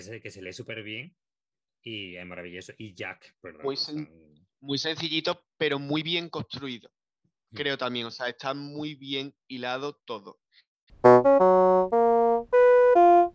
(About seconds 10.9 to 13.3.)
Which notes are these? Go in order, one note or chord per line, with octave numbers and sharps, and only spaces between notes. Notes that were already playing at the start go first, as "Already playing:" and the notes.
B2
C#4
F#3
A#3
B4
F4